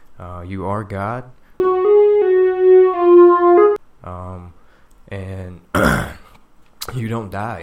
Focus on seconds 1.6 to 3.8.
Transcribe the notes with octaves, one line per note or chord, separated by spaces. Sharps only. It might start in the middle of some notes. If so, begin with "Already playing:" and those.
Already playing: F#4
G#4
F#4
F4
G#4